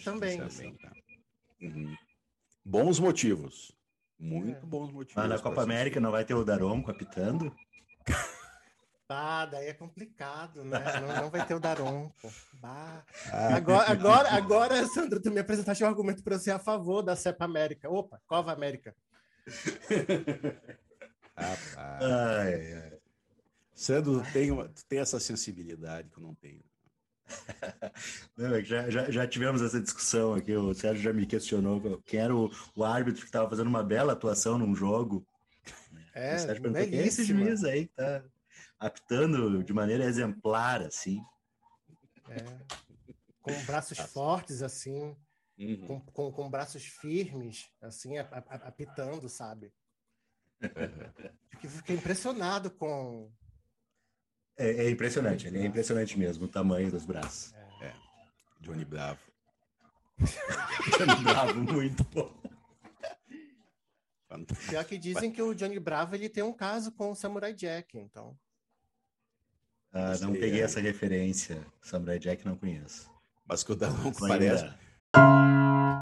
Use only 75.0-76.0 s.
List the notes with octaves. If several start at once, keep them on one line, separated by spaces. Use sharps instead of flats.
C#3 E5 C6 F6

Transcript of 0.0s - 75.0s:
também. também tá. uhum. Bons motivos. Muito é. bons motivos. Mas na Copa América não vai ter o Daronco apitando? Ah, daí é complicado, né? Não, não vai ter o Daronco. Ah. Agora, agora, agora, Sandro, tu me apresentaste um argumento para ser a favor da CEPA América. Opa, Cova América. Rapaz. Ai, ai. Sandro, tu tem, uma, tu tem essa sensibilidade que eu não tenho. Não, é já, já, já, tivemos essa discussão aqui. O Sérgio já me questionou quem era o, o árbitro que estava fazendo uma bela atuação num jogo. É, o Sérgio perguntou, quem é esse juiz aí que tá apitando de maneira exemplar, assim? É, com braços fortes, assim, uhum. com, com, com, braços firmes, assim, apitando, sabe? Fiquei impressionado com, é, é, impressionante, ele é impressionante mesmo, o tamanho dos braços. É. é. Johnny Bravo. Johnny Bravo, muito bom. Pior que dizem que o Johnny Bravo ele tem um caso com o Samurai Jack, então. Ah, não peguei é. essa referência. Samurai Jack não conheço. Mas que o Daronco parece,